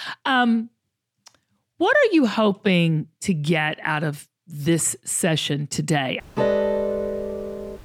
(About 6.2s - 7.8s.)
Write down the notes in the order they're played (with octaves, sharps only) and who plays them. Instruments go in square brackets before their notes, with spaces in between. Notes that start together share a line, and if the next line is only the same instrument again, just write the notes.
[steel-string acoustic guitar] G#3 G4 A4 B4 D5 D#5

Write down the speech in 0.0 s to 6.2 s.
Um, what are you hoping to get out of this session today?